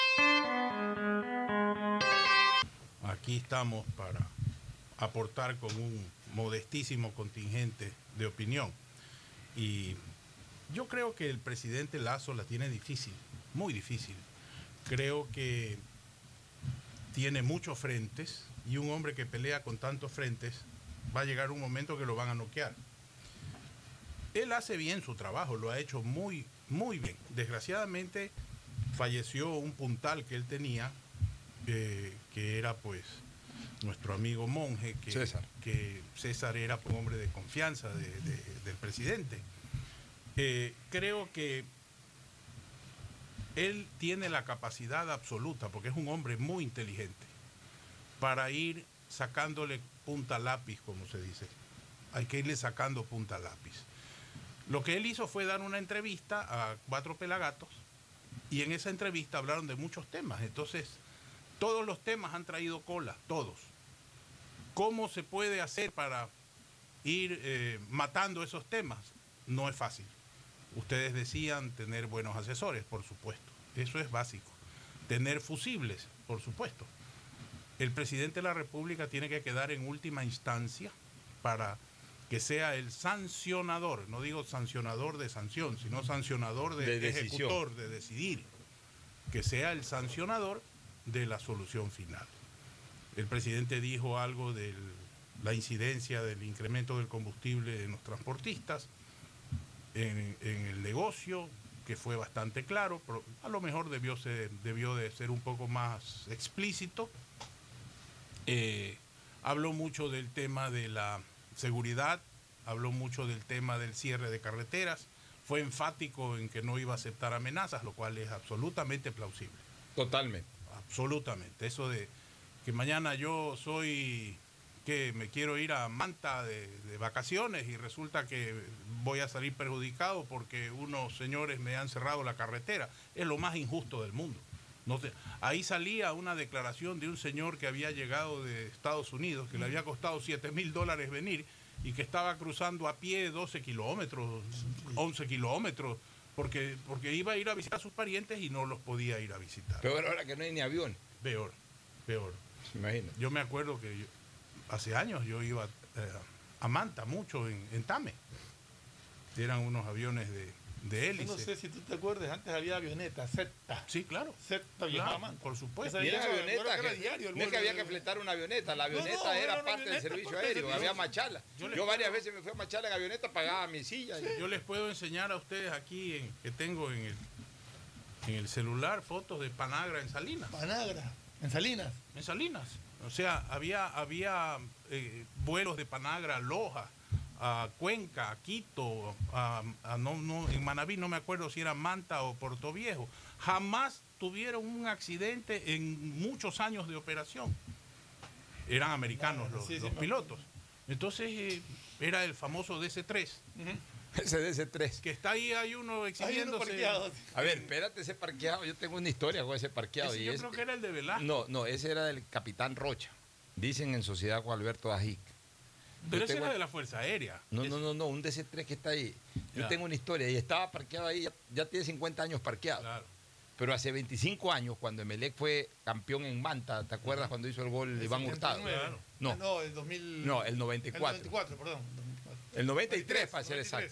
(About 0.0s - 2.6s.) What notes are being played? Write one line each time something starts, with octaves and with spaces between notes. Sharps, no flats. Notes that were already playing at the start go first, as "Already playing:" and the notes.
Already playing: C5
D4
B3
G#3
G#3
B3
G#3
G#3
G4 C5
C#5
G4 C5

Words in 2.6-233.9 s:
Aquí estamos para aportar con un modestísimo contingente de opinión. Y yo creo que el presidente Lazo la tiene difícil, muy difícil. Creo que tiene muchos frentes y un hombre que pelea con tantos frentes va a llegar un momento que lo van a noquear. Él hace bien su trabajo, lo ha hecho muy, muy bien. Desgraciadamente falleció un puntal que él tenía, eh, que era pues nuestro amigo monje, que César, que César era un hombre de confianza de- de- del presidente. Eh, creo que él tiene la capacidad absoluta, porque es un hombre muy inteligente, para ir sacándole punta lápiz, como se dice. Hay que irle sacando punta lápiz. Lo que él hizo fue dar una entrevista a cuatro pelagatos y en esa entrevista hablaron de muchos temas. Entonces, todos los temas han traído cola, todos. ¿Cómo se puede hacer para ir eh, matando esos temas? No es fácil. Ustedes decían tener buenos asesores, por supuesto. Eso es básico. Tener fusibles, por supuesto. El presidente de la República tiene que quedar en última instancia para que sea el sancionador, no digo sancionador de sanción, sino sancionador de, ejecutor, de decidir, que sea el sancionador de la solución final. El presidente dijo algo de la incidencia del incremento del combustible en los transportistas, en, en el negocio, que fue bastante claro, pero a lo mejor debió, ser, debió de ser un poco más explícito. Eh, habló mucho del tema de la seguridad, habló mucho del tema del cierre de carreteras, fue enfático en que no iba a aceptar amenazas, lo cual es absolutamente plausible. Totalmente. Absolutamente. Eso de que mañana yo soy que me quiero ir a Manta de, de, vacaciones y resulta que voy a salir perjudicado porque unos señores me han cerrado la carretera. Es lo más injusto del mundo. No te- ahí salía una declaración de un señor que había llegado de Estados Unidos, que le había costado 7 mil dólares venir y que estaba cruzando a pie 12 kilómetros, 11 kilómetros, porque, porque iba a ir a visitar a sus parientes y no los podía ir a visitar. Peor ahora que no hay ni avión. Peor, peor. Imagino. Yo me acuerdo que yo- hace años yo iba eh, a Manta mucho en, en Tame. Eran unos aviones de, de Yo hélice. no sé si tú te acuerdas, antes había avioneta, Z. Sí, claro. Z Claro, por supuesto. Y era yo avioneta, que era diario no es que había que fletar una avioneta, la avioneta no, era, parte del servicio aéreo, servicio. había machala. Yo Yo, varias puedo- veces me fui a machala en avioneta, pagaba mi silla. y- Yo les puedo enseñar a ustedes aquí en, que tengo en el, en el celular fotos de Panagra en Salinas. Panagra, en Salinas. En Salinas. O sea, había, había eh, vuelos de Panagra a Loja, a Cuenca, a Quito, a, a no, no, en Manabí no me acuerdo si era Manta o Puerto Viejo. Jamás tuvieron un accidente en muchos años de operación. Eran americanos los, sí, sí, los me- pilotos. Entonces eh, era el famoso DC-3, Ese de ese 3. que está ahí, hay uno exhibiéndose. parqueado. A ver, espérate, ese parqueado, yo tengo una historia con ese parqueado. Ese y yo es- creo que era el de Velasco. No, no, ese era del capitán Rocha. Dicen en sociedad con Alberto Dajic. Pero ese tengo- era de la Fuerza Aérea. No, no, no, no, un DC3 que está ahí. Yo Ya. tengo una historia y estaba parqueado ahí, ya, ya tiene 50 años parqueado. Claro. Pero hace 25 años, cuando Emelec fue campeón en Manta, ¿te acuerdas cuando hizo el gol El Iván Hurtado? 79. No, No, el 2000. No, el 94. El 94, perdón. 2004. el 93 93, para ser 93.